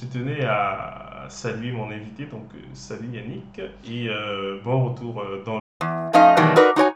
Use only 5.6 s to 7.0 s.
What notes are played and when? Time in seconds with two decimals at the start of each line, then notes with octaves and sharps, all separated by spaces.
5.81 E2
6.13 F3 A3 C#4 D#4 D#5 F5
6.37 B2 D#3 E3 F#3 G3 A3
6.56 D#4 F#4 A#4 B4 D5
6.76 D#4 F#4 C#5 G#5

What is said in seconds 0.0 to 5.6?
tenais à saluer mon invité, donc euh, salut Yannick, et euh, bon retour euh, dans